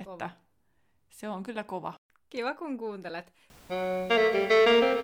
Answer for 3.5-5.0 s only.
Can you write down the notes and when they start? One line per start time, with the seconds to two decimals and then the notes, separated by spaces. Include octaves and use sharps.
3.70 F#3
4.10 A#3
4.17 A3
4.34 G3
4.50 A3
4.66 A#3
4.82 C4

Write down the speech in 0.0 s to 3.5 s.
kova. Että se on kyllä kova. Kiva, kun kuuntelet.